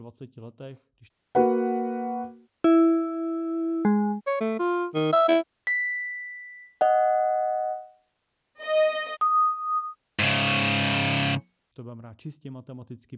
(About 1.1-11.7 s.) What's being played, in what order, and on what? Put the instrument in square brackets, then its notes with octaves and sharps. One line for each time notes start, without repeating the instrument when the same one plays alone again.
[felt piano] A#3 F#4 B4 F#5
[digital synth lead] E4
G#3
[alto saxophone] C#5
A3
F4
D#3
E5
E4
[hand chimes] B6
D#5 F#5
[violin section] D#5
[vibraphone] D#6
[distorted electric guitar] G#2 C#3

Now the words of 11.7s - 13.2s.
to budeme rád čistě matematicky,